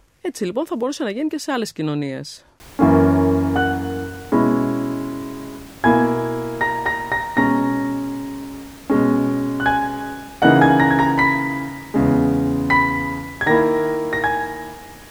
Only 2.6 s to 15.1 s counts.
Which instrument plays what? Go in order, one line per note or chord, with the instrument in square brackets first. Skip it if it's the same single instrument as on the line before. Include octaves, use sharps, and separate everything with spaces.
[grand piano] F#2 E3 A#3 C#4
F#5 F#6
B2 G#3 C#4 E4
B2 A#3 E4 G#5 G#6
A#5 A#6
A#5 A#6
A#5 A#6
B2 G#3 C#4 A#5 A#6
B2 G#3 C#4
F#6
G#5 G#6
C#3 E3 A#3 D#4 F#5 F#6
G#5 G#6
A#5 A#6
G#6
A#5 A#6
B5 B6
E2 C#3 G#3
B5 B6
G#6
D#3 A#3 E4 A#5 A#6
A#6
G#5 G#6